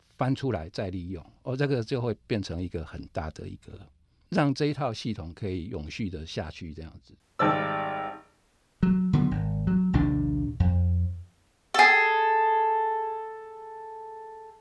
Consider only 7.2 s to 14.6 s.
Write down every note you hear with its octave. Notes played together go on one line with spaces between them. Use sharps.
G#1 G3 D5 E6
F#3
D3 F#3 B3
G#1
F#3
A#1 D#2 C3 D4
F2
G#4 A4